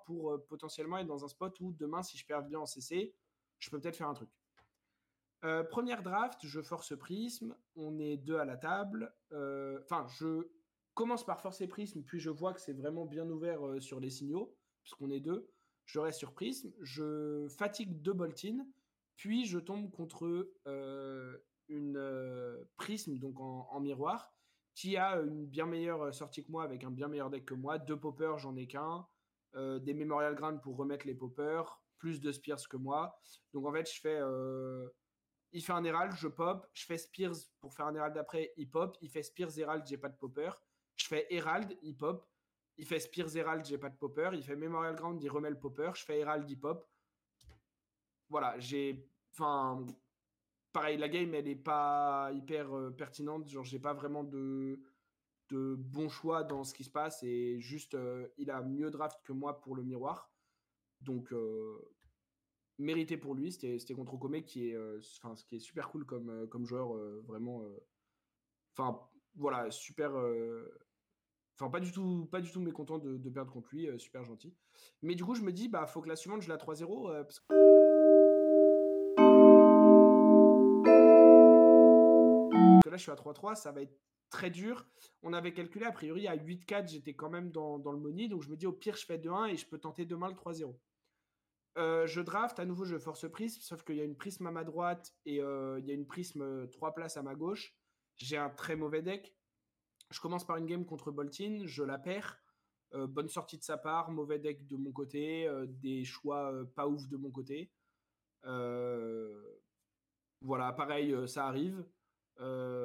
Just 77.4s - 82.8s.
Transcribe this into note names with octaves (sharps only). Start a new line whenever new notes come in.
D#4 G4 D#5
A3 C4 D#4 G4 D#5
B3 E4 A4 C5 E5
F#3 A3 E4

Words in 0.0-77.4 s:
pour potentiellement être dans un spot où demain, si je perds bien en CC, je peux peut-être faire un truc. Euh, première draft, je force Prisme, on est deux à la table. Euh, enfin, je commence par forcer Prisme, puis je vois que c'est vraiment bien ouvert euh, sur les signaux, puisqu'on est deux. Je reste sur Prisme, je fatigue deux Boltines, puis je tombe contre une Prisme, donc en, miroir, qui a une bien meilleure sortie que moi, avec un bien meilleur deck que moi. Deux poppers, j'en ai qu'un. des Memorial Ground pour remettre les poppers, plus de Spears que moi. Donc en fait, je fais il fait un Herald, je pop. Je fais Spears pour faire un Herald d'après, il pop. Il fait Spears Herald, j'ai pas de popper. Je fais Herald, il pop. Il fait Spears Herald, j'ai pas de popper. Il fait Memorial Ground, il remet le popper. Je fais Herald, il pop. Voilà, j'ai. Enfin. Pareil, la game, elle est pas hyper euh, pertinente. Genre, j'ai pas vraiment de, bons choix dans ce qui se passe. Et juste, euh, il a mieux draft que moi pour le miroir. Donc, euh, mérité pour lui. C'était contre Okome qui est, ce qui est super cool comme, comme joueur, vraiment. Enfin, voilà, super. Enfin, pas du tout, pas du tout mécontent de, perdre contre lui, super gentil. Mais du coup, je me dis, bah, faut que la suivante, je la 3-0, parce